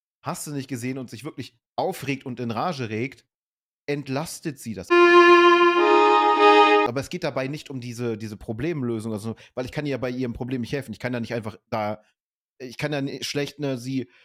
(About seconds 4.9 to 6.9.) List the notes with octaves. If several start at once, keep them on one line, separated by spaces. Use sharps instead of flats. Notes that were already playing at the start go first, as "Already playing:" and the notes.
Already playing: F4
D#4 G#4
D#4 G#4